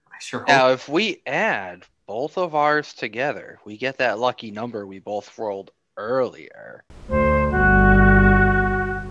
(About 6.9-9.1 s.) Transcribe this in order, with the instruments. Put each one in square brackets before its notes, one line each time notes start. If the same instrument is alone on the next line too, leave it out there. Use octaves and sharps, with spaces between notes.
[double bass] D2 [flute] C5
[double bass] G1 [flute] F#4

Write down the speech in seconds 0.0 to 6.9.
sure hope. Now, if we add both of ours together, we get that lucky number we both rolled earlier.